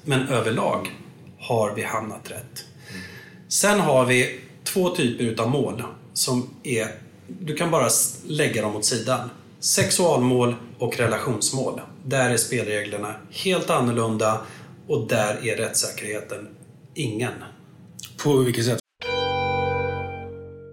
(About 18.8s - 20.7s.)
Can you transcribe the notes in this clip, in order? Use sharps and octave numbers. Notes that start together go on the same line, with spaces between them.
F#1 A#4 B4 G5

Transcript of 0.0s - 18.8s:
Men överlag har vi hamnat rätt. Sen har vi två typer utav mål som är... Du kan bara lägga dem åt sidan. Sexualmål och relationsmål. Där är spelreglerna helt annorlunda och där är rättssäkerheten ingen. På vilket sätt?